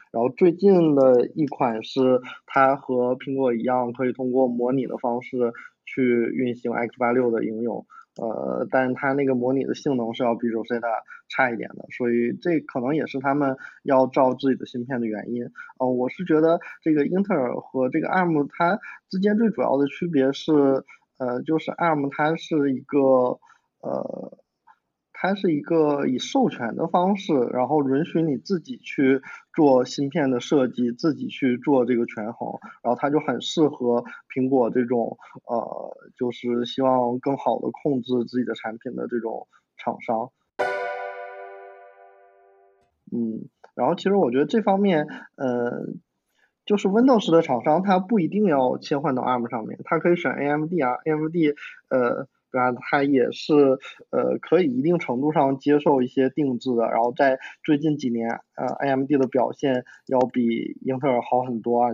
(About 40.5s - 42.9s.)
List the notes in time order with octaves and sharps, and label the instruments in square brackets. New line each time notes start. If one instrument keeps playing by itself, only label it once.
[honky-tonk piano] G4 B4 D5 F5 F#5 F#6